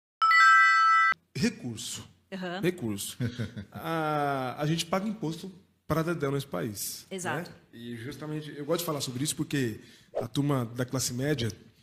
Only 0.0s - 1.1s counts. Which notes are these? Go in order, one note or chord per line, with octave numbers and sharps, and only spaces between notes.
E6
B6
G6